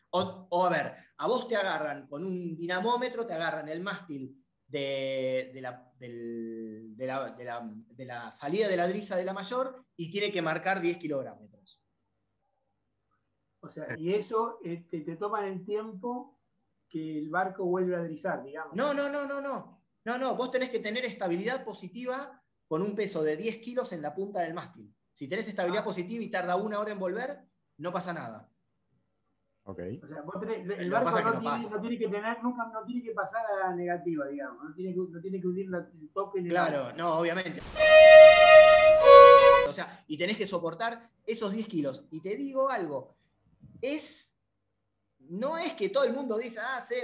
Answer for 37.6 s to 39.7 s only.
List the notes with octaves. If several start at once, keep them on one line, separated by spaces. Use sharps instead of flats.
D#5 F5
B4 C#5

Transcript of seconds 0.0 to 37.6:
O, a ver, a vos te agarran con un dinamómetro, te agarran el mástil de, la, de, la, salida de la drisa de la mayor y tiene que marcar 10 kilómetros. O sea, y eso eh, te, te toman el tiempo que el barco vuelve a drizar, digamos. No, no, no, no, no. No, no, vos tenés que tener estabilidad positiva con un peso de 10 kilos en la punta del mástil. Si tenés estabilidad ah. positiva y tarda una hora en volver, no pasa nada. Ok. O sea, vos tenés, el barco no, tiene, que tener, nunca no tiene que pasar a la negativa, digamos. No tiene que, no tiene que unir el tope en el Claro, no, obviamente.